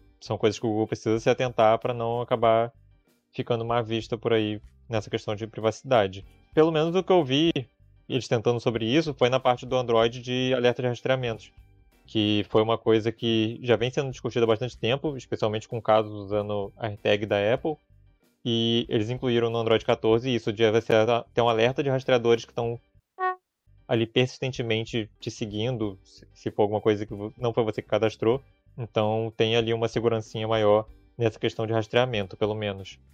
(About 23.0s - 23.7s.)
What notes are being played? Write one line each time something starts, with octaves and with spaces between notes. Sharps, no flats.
F#4